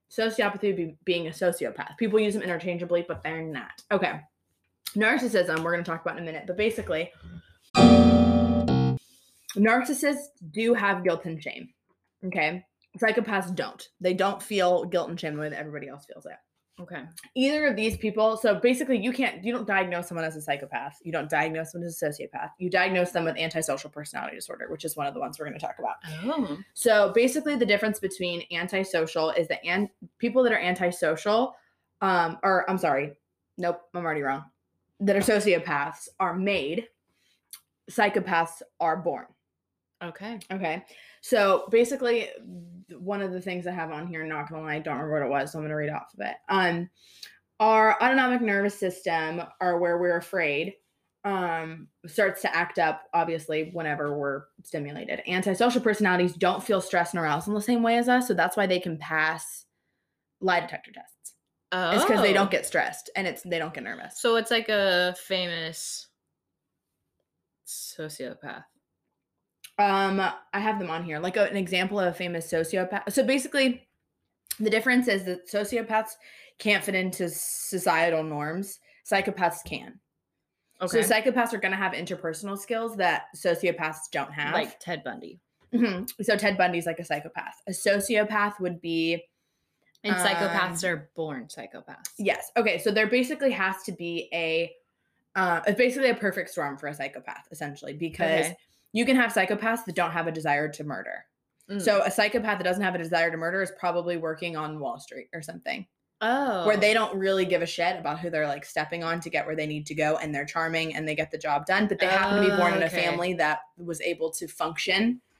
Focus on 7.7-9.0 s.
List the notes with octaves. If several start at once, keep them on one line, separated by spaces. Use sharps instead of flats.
F2 A#2 G3 B3 G5 D#6
C2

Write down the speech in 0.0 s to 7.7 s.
Sociopathy would be being a sociopath. People use them interchangeably, but they're not. Okay. Narcissism, we're going to talk about in a minute, but basically,